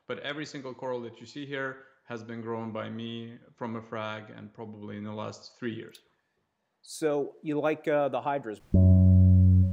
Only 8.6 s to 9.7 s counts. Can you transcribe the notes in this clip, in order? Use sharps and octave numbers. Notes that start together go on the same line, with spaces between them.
F#2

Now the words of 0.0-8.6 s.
But every single coral that you see here has been grown by me from a frag, and probably in the last three years. So you like uh, the hydras.